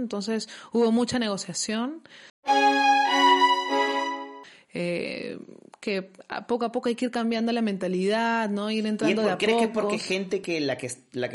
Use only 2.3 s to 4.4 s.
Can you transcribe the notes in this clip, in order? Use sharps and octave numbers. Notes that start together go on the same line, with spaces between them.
C#4 G#4 G#5
C#4 F#4 B5
B5
C#4 E4 G#4 B5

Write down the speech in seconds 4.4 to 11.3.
Eh, que a poco a poco hay que ir cambiando la mentalidad, ¿no? Ir entrando ¿Y de a ¿Crees que es porque gente que la que la que